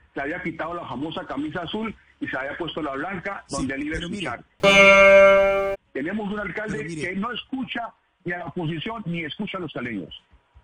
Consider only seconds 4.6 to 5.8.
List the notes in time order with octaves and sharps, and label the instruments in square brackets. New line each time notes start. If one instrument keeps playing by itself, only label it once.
[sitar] G3